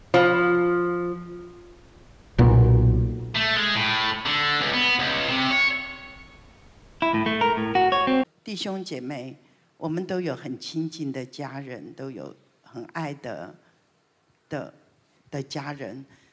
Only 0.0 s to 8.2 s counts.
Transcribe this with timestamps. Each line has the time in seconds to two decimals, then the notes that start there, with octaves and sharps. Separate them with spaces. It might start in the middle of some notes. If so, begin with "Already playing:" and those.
0.14 F3
2.38 B1 A#2 B3
3.36 A3
3.57 G#3
3.76 A2
4.26 D3
4.61 C#2
4.74 B3
4.99 C#2
5.28 C3
5.51 C#5
7.02 E4
7.14 A2
7.26 A3
7.41 A#4
7.57 A2
7.75 F#4
7.92 C#5
8.07 C4